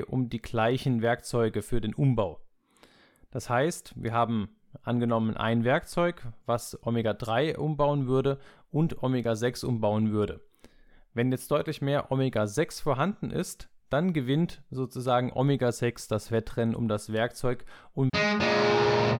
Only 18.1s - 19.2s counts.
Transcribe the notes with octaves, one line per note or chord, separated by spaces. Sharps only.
G#3
A#2 G#3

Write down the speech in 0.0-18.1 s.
um die gleichen Werkzeuge für den Umbau. Das heißt, wir haben angenommen ein Werkzeug, was Omega-3 umbauen würde und Omega-6 umbauen würde. Wenn jetzt deutlich mehr Omega-6 vorhanden ist, dann gewinnt sozusagen Omega-6 das Wettrennen um das Werkzeug und